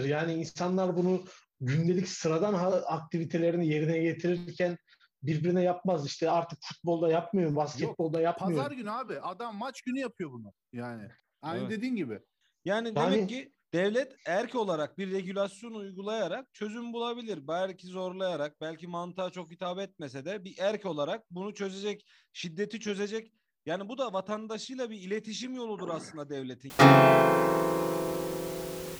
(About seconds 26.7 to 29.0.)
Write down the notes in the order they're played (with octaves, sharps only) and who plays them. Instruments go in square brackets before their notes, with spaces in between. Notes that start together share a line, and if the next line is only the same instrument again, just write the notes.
[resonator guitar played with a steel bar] C#3 E3 F#3 A3 C4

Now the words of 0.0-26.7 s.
Yani insanlar bunu gündelik sıradan aktivitelerini yerine getirirken birbirine yapmaz. İşte artık futbolda yapmıyor, basketbolda Yok, yapmıyor. Pazar günü abi adam maç günü yapıyor bunu. Yani aynı evet. dediğin gibi. Yani, yani demek ki devlet erk olarak bir regülasyon uygulayarak çözüm bulabilir. Belki zorlayarak, belki mantığa çok hitap etmese de bir erk olarak bunu çözecek, şiddeti çözecek. Yani bu da vatandaşıyla bir iletişim yoludur aslında devletin.